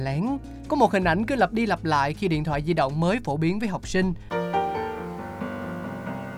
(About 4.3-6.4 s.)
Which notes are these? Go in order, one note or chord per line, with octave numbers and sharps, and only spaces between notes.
F3 A#4 D5
D#2 G4 A#4
D#2 A4
F3
G1
G1
F3
C2
C2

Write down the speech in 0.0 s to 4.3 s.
lén. Có một hình ảnh cứ lặp đi lặp lại khi điện thoại di động mới phổ biến với học sinh,